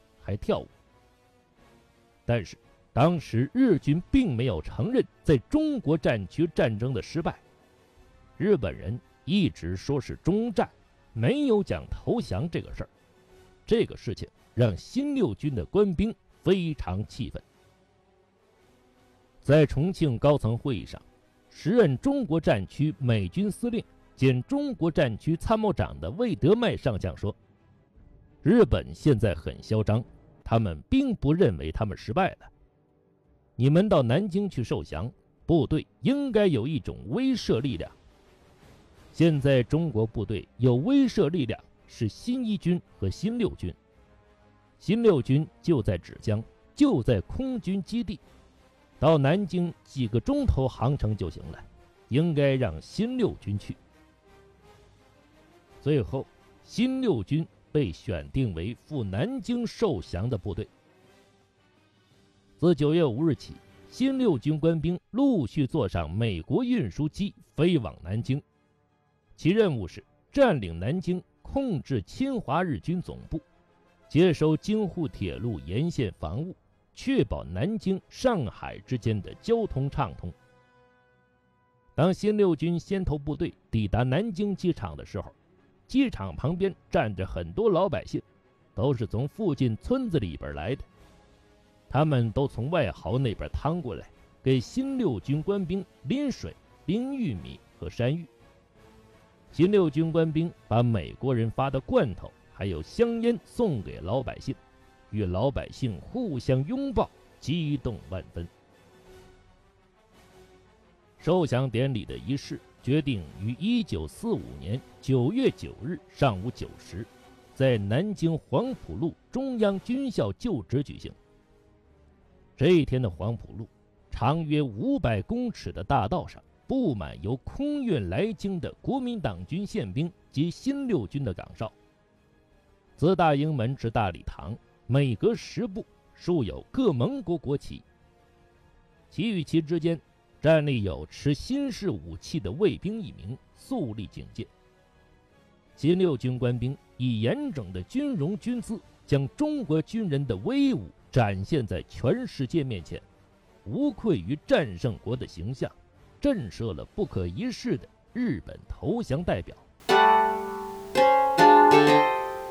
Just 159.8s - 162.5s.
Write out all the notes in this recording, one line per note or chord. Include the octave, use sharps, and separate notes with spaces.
G3 A3 D5 F#5
C#4 C5
G#3 D4 F4 F#4
D3 G4 A4 G5
C5 D#5 G5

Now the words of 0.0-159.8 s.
还跳舞。但是当时日军并没有承认在中国战区战争的失败，日本人一直说是中战，没有讲投降这个事儿。这个事情让新六军的官兵非常气愤。在重庆高层会议上，时任中国战区美军司令。兼中国战区参谋长的魏德迈上将说：“日本现在很嚣张，他们并不认为他们失败了。你们到南京去受降，部队应该有一种威慑力量。现在中国部队有威慑力量是新一军和新六军，新六军就在芷江，就在空军基地，到南京几个钟头航程就行了，应该让新六军去。”最后，新六军被选定为赴南京受降的部队。自九月五日起，新六军官兵陆续坐上美国运输机飞往南京，其任务是占领南京，控制侵华日军总部，接收京沪铁路沿线防务，确保南京、上海之间的交通畅通。当新六军先头部队抵达南京机场的时候，机场旁边站着很多老百姓，都是从附近村子里边来的。他们都从外壕那边趟过来，给新六军官兵拎水、拎玉米和山芋。新六军官兵把美国人发的罐头还有香烟送给老百姓，与老百姓互相拥抱，激动万分。受降典礼的仪式。决定于一九四五年九月九日上午九时，在南京黄埔路中央军校旧址举行。这一天的黄埔路，长约五百公尺的大道上，布满由空运来京的国民党军宪兵及新六军的岗哨。自大营门至大礼堂，每隔十步竖有各盟国国旗，其与其之间。站立有持新式武器的卫兵一名，肃立警戒。新六军官兵以严整的军容军姿，将中国军人的威武展现在全世界面前，无愧于战胜国的形象，震慑了不可一世的日本投降代表，